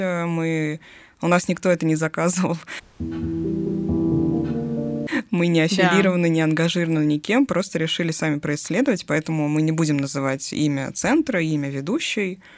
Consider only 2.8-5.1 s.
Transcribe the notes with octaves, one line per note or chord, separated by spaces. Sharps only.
E2
E2
G3
G3
E2
D3
A#3
A#3
D4